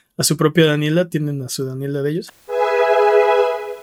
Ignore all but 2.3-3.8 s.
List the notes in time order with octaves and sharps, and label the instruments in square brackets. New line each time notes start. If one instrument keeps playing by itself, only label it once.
[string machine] G#4 B4 E5 G#5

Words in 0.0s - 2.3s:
a su propia Daniela, tienen a su Daniela de ellos.